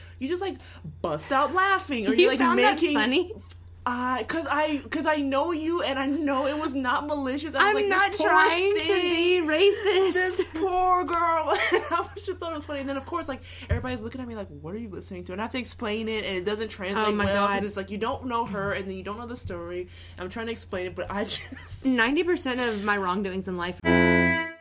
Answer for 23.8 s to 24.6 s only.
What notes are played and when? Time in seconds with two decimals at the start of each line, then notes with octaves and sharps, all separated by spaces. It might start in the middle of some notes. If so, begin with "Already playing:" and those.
23.85 F2 E4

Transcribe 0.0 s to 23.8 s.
you just like bust out laughing, or You you're like making funny? I, cause I, cause I know you, and I know it was not malicious. I was I'm like, not trying to be racist. This poor girl. I was just thought it was funny, and then of course, like everybody's looking at me like, "What are you listening to?" And I have to explain it, and it doesn't translate Oh my well God. because it's like you don't know her, and then you don't know the story. I'm trying to explain it, but I just, Ninety percent of my wrongdoings in life